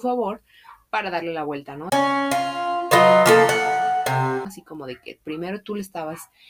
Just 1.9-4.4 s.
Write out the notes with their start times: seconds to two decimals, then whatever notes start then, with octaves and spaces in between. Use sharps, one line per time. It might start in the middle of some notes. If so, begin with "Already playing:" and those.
1.92 C#4
2.31 F4
2.91 F#3 D#4 F4 B4
3.26 F3 A#3 A4
3.49 F#5
4.06 C3